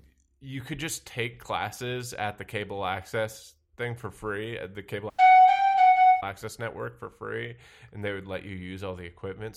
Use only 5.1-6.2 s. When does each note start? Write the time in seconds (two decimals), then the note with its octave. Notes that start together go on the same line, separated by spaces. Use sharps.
5.19 F#5
5.48 G5
5.77 F#5
5.96 F#5